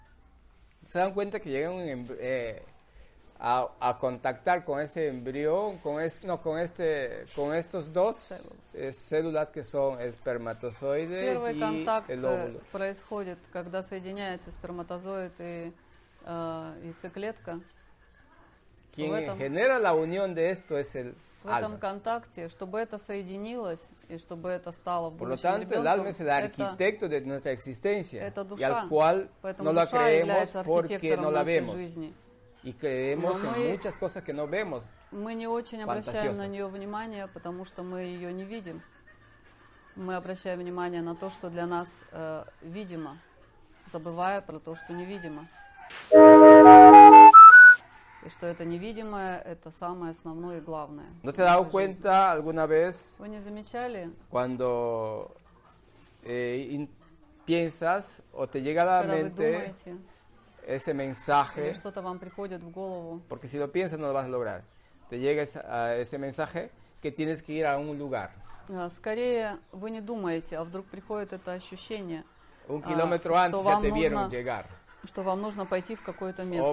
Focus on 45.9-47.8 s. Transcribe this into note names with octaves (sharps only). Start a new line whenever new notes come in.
D#4 G#4 B4 D#5
D#5
F#5
G#5
A5
E6
F#6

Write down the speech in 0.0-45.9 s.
¿Se dan cuenta que llegan em- eh, a, a contactar con ese embrión, con, es- no, con, este, con estos dos eh, células que son espermatozoides Первый y контакт el э, óvulo? происходит, когда соединяется сперматозоид и э, яйцеклетка. Quien в этом- genera la unión de esto es el В этом alma. контакте, чтобы это соединилось и чтобы это стало в Por lo будущем tanto, el ребенком, alma es el это, arquitecto de nuestra existencia это y душа. al cual Поэтому no la душа creemos является porque архитектором no la нашей vemos жизни. y creemos Но en мы- muchas cosas que no vemos. Мы не очень обращаем Фантазиоза. на нее внимание, потому что мы ее не видим. Мы обращаем внимание на то, что для нас э, видимо, забывая про то, что невидимо.